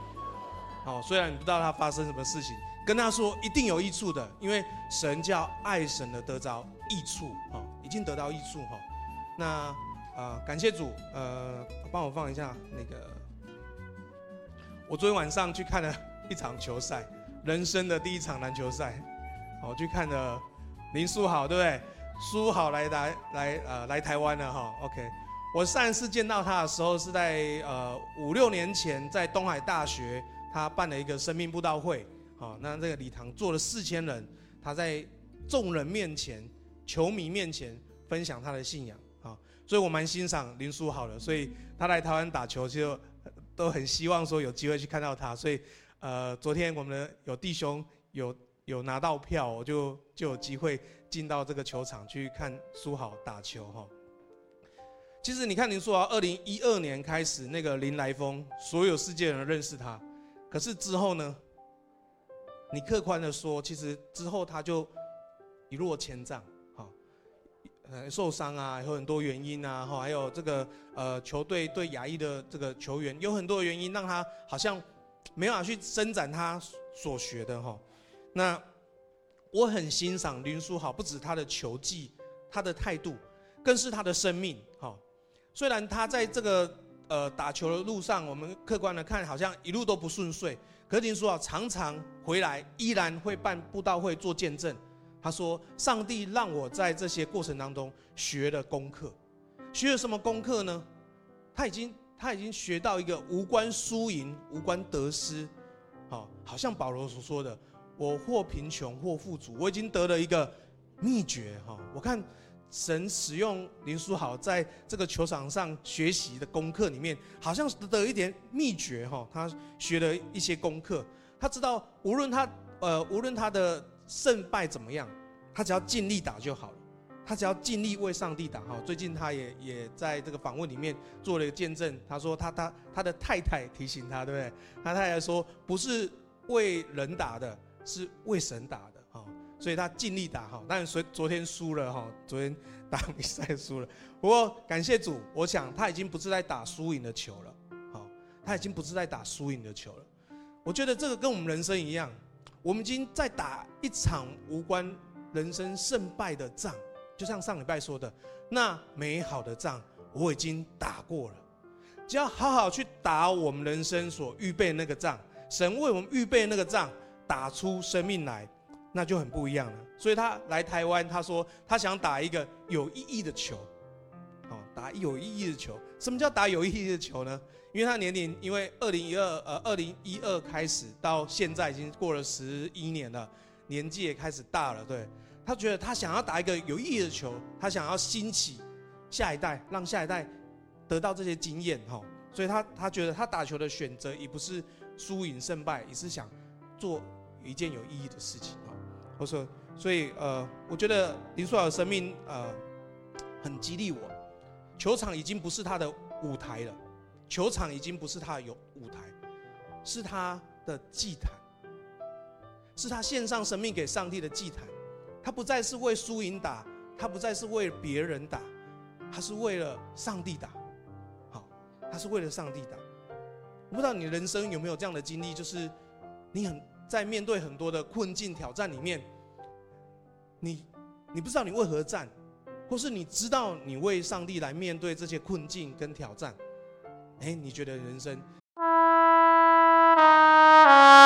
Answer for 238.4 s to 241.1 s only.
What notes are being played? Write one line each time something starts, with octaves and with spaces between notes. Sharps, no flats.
E4
D#4
C#4